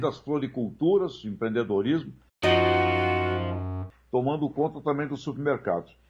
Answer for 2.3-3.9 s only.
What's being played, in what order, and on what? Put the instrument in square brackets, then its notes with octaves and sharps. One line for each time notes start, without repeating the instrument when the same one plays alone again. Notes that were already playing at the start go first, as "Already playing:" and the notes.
[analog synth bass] F#2 [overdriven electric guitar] F3 [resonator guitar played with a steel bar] D#4 D#5 [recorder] F#4